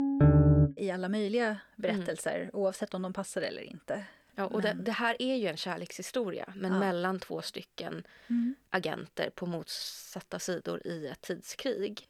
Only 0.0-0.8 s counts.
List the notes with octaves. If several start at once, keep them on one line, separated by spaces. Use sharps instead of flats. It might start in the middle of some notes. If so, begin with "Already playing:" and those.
Already playing: C#4
D#2 D3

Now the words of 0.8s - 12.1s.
i alla möjliga berättelser, oavsett om de passar eller inte. Ja, och det, det här är ju en kärlekshistoria, men Ja. mellan två stycken agenter på motsatta sidor i ett tidskrig.